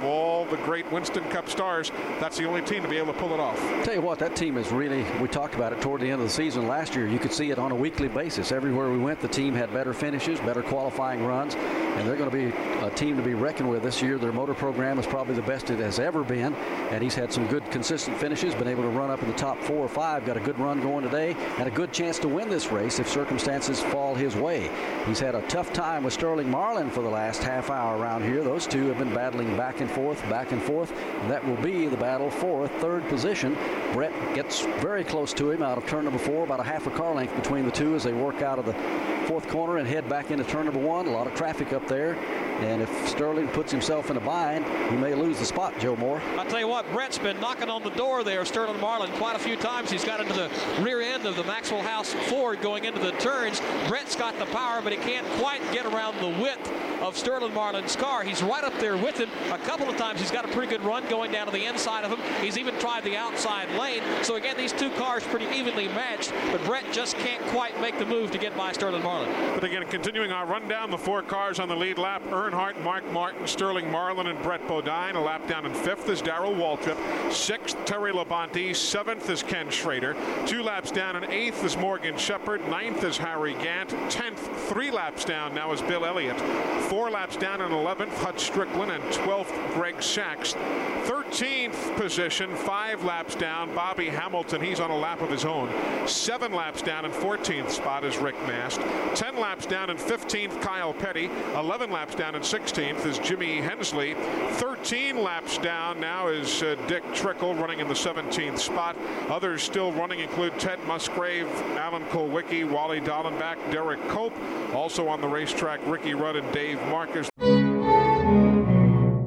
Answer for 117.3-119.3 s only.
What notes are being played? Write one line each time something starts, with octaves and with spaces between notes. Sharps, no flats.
C#2 C#3 G#3 B4
C#2 C#3 E3 A4
E2 C#3 G#3
C#2 B2 F#3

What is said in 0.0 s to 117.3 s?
all the great Winston Cup stars. That's the only team to be able to pull it off. Tell you what, that team is really, we talked about it toward the end of the season last year. You could see it on a weekly basis Everywhere we went, the team had better finishes, better qualifying runs, and they're going to be a team to be reckoned with this year. Their motor program is probably the best it has ever been, and he's had some good, consistent finishes, been able to run up in the top four or five, got a good run going today, and a good chance to win this race if circumstances fall his way. He's had a tough time with Sterling Marlin for the last half hour around here. Those two have been battling back and forth, back and forth. And that will be the battle for third position. Brett gets very close to him out of turn number four, about a half a car length between the two as they work out of the fourth corner and head back into turn number one. A lot of traffic up there. And if Sterling puts himself in a bind, he may lose the spot, Joe Moore. I'll tell you what, Brett's been knocking on the door there, Sterling Marlin, quite a few times. He's got into the rear end of the Maxwell House Ford going into the turns. Brett's got the power, but he can't quite get around the width of Sterling Marlin's car. He's right up there with him. A couple of times he's got a pretty good run going down to the inside of him. He's even tried the outside lane. So again, these two cars pretty evenly matched, but Brett just can't quite make the move to get by Sterling Marlin. But again, continuing our rundown, the four cars on the lead lap, Earnhardt, Mark Martin, Sterling Marlin, and Brett Bodine. A lap down in fifth is Darrell Waltrip. Sixth, Terry Labonte. Seventh is Ken Schrader. Two laps down in eighth is Morgan Shepherd. Ninth is Harry Gant. Tenth, three laps down now is Bill Elliott. Four laps down in 11th, Hut Stricklin, and 12th, Greg Sacks. 13th position, five laps down, Bobby Hamilton. He's on a lap of his own. Seven laps down in 14th spot is Rick Mast. 10 laps down in 15th, Kyle Petty. 11 laps down in 16th is Jimmy Hensley. 13 laps down now is uh, Dick Trickle running in the 17th spot. Others still running include Ted Musgrave, Alan Kulwicki, Wally Dallenbach, Derrike Cope. Also on the racetrack, Ricky Rudd and Dave Marcis.